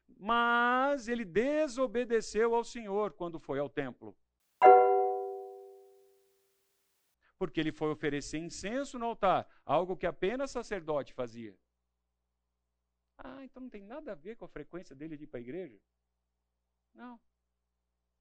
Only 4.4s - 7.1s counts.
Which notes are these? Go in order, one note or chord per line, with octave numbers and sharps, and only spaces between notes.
G4 B4 D#5 F#5 B5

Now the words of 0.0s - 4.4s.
Mas ele desobedeceu ao Senhor quando foi ao templo,